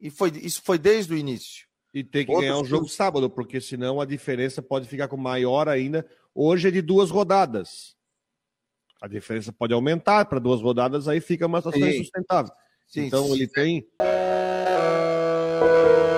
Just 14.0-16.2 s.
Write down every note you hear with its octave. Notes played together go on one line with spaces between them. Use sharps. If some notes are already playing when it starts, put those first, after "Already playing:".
Already playing: F#3 D#5
F#3
E3
B4
A#4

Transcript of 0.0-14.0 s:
E foi, isso foi desde o início. E tem que Outros ganhar um jogo sábado, porque senão a diferença pode ficar com maior ainda. Hoje é de duas rodadas. A diferença pode aumentar para duas rodadas, aí fica uma situação Sim. insustentável. Sim, então ele tem,